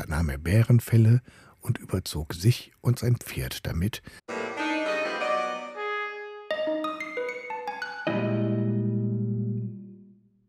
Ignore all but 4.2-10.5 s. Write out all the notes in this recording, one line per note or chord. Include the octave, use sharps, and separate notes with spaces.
F2 A2 G3 A3 A#3 B4
D4 D#4
C#3 G3 A4 D#5
G3 A3 B3 C4 F4 G4
F#3 B3 D5 D#5
G#4
D#5
D#4
D#6
C7
B4
C#7
A5
G#5
F#6
A#2 G3 G#3 E4 D#5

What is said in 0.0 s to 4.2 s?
nahm er Bärenfelle und überzog sich und sein Pferd damit,